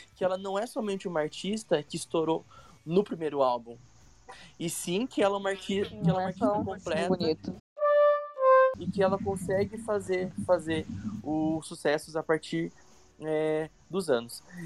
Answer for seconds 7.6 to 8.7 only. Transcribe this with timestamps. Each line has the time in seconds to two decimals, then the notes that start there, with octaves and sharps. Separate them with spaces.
7.79 D5
8.39 C5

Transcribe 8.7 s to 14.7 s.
e que ela consegue fazer fazer os sucessos a partir é, dos anos.